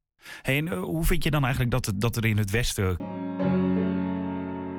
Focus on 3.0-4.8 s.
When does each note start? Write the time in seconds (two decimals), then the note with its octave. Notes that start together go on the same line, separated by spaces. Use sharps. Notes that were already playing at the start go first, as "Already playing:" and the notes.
Already playing: G#2 F#3 C#4
3.39 F#2 C#3 F#3 C#4
3.76 A3